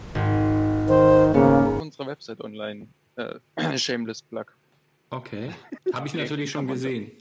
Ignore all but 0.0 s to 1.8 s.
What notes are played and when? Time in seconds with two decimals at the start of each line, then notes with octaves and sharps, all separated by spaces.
0.15 G#1
0.89 D#3 C5
1.34 C#3 A#3 B3